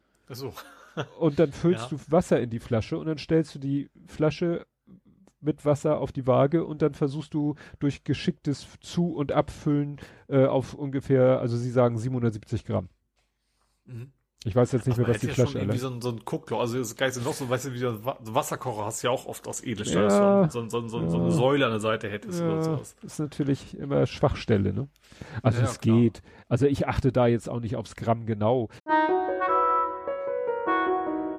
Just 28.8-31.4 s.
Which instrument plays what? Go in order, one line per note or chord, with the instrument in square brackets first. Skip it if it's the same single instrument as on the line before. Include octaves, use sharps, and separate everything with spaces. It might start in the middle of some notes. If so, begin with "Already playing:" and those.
[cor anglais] D#4 [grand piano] E4
[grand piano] F#4
C#5
[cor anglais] F#4
[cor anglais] E4 [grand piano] B4
[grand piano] C#5
B4
A#4
[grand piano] E4 [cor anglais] F#4
[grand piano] F#4
D#4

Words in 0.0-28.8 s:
Ach so. und dann füllst ja. du Wasser in die Flasche und dann stellst du die Flasche mit Wasser auf die Waage und dann versuchst du durch geschicktes Zu- und Abfüllen äh, auf ungefähr, also sie sagen 770 Gramm. Mhm. Ich weiß jetzt nicht mehr, was die ja Flasche ist. Wie so ein, so ein Guckloch, also das ist gar nicht noch so, weißt du, wie der Wasserkocher hast du ja auch oft aus Edelstahl, ja, so, so, so, ja. so, eine Säule an der Seite hättest ja, oder sowas. Ist natürlich immer Schwachstelle, ne? Also es geht, also ich achte da jetzt auch nicht aufs Gramm genau.